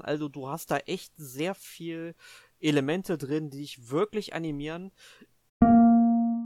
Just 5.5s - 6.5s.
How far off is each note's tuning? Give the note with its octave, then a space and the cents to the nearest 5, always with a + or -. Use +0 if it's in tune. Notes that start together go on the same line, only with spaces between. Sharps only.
A#3 -5